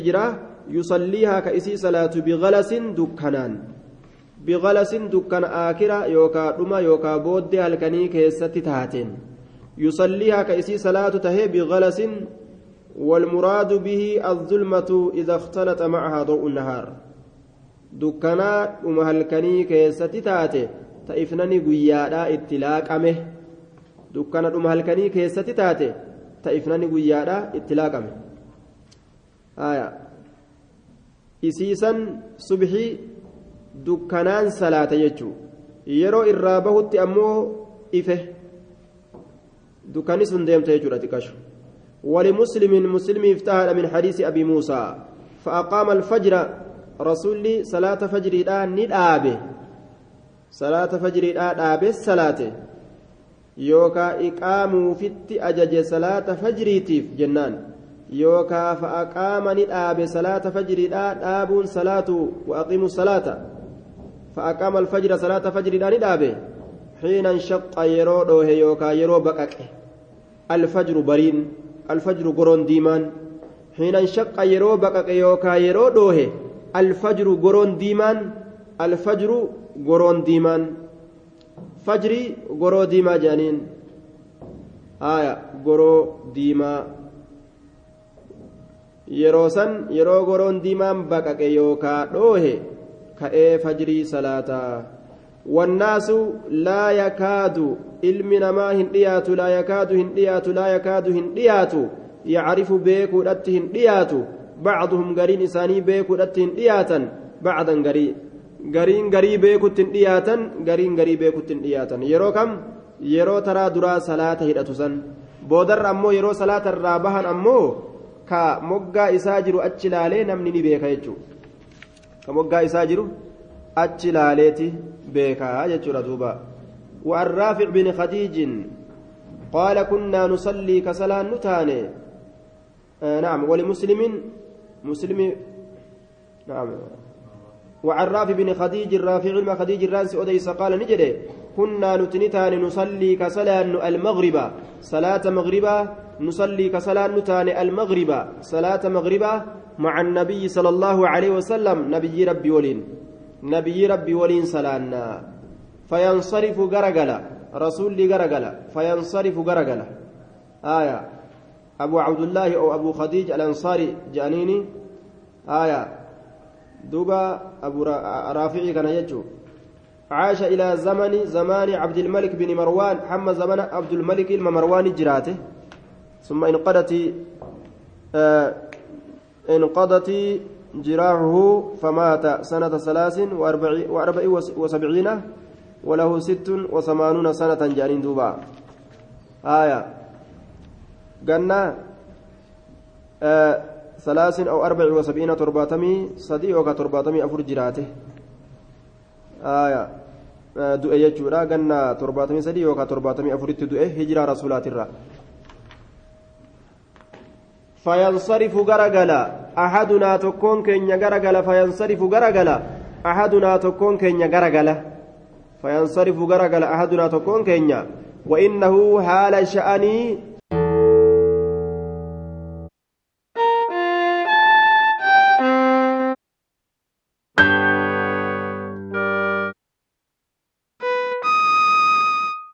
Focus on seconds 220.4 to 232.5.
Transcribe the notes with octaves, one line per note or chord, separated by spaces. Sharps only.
E2 A4
A#4
F4
A5
G5
C4
G2 D3 B3 C#5 G6
G3 A#4 D5
B4
D#6